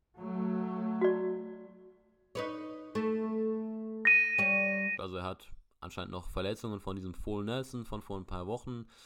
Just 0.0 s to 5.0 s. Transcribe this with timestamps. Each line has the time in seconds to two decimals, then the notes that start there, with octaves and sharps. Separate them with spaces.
0.17 F#3 A3
1.01 F#4 D5
2.35 D#4 B4 C#5
2.95 A3
4.05 A#6 D#7
4.38 G3 C#5